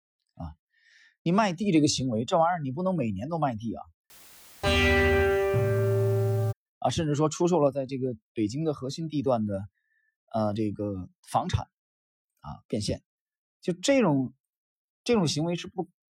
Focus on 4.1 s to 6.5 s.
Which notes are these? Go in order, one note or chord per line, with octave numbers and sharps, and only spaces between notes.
F1 D2 G3 B3
A2 C3